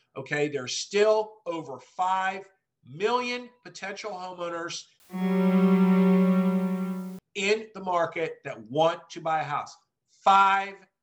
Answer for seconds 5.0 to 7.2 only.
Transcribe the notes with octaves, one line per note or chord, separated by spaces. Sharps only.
F#3 G3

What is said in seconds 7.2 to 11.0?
in the market that want to buy a house. 5